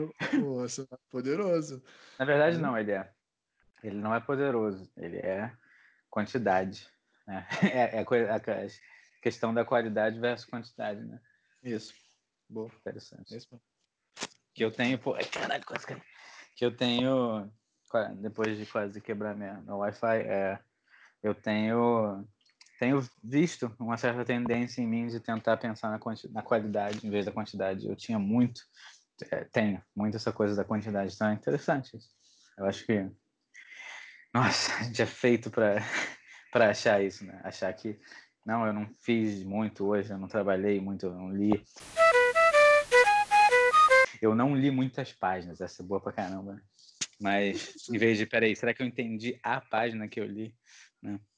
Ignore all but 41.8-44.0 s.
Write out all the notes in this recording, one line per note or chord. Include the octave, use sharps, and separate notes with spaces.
E5
B4
E5
D5
B4
G#5
G#5
B4
D#6
C5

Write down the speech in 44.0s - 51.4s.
Eu não li muitas páginas, essa é boa pra caramba. Né? Mas, em vez de, peraí, será que eu entendi a página que eu li? Não,